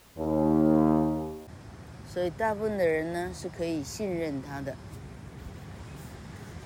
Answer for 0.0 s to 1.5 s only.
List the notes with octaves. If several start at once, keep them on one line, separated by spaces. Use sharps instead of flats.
D#2